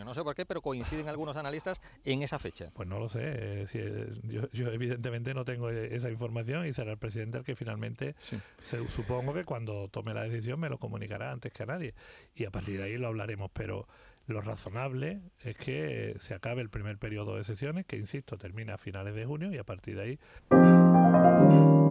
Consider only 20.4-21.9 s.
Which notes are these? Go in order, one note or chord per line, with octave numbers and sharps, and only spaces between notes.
F3 C4 D#4 G4 G5
G5
F5
D#5
F4 F5
D#3 G3 C#4